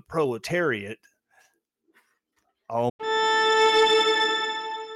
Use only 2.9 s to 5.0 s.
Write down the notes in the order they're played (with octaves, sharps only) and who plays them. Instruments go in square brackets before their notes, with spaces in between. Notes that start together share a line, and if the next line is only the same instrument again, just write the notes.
[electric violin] A4 A6